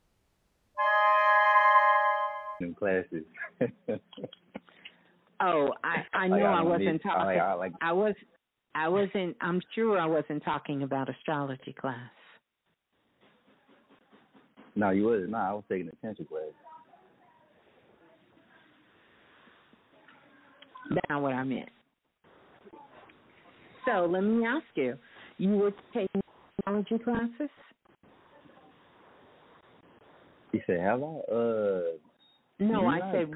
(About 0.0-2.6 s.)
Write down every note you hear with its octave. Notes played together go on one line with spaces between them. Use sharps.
D5 D#5 G#5 C6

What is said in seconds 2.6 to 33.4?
them classes. Oh, I I know Like, I I wasn't talking. like- I like- I was I wasn't. I'm sure I wasn't talking about astrology class. no, you wasn't. No, I was taking a tension class. That's not what I meant. So let me ask you: You were taking astrology classes? You said, have I? Uh, No, I said